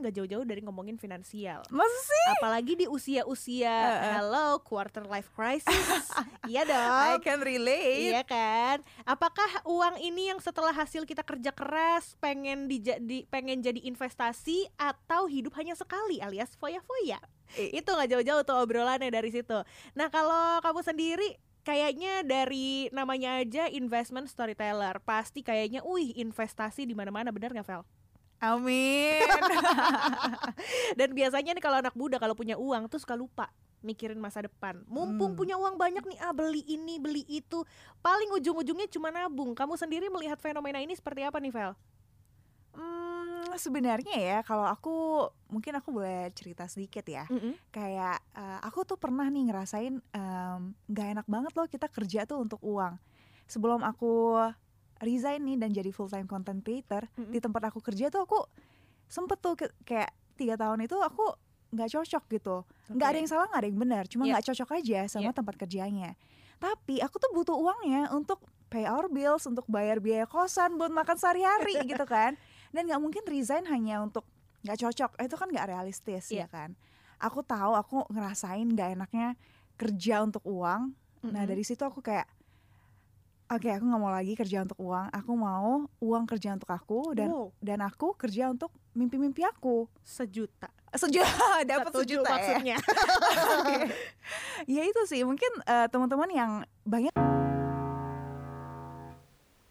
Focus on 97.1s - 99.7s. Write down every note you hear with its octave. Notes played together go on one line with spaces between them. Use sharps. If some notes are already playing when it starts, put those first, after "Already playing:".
E2 C#3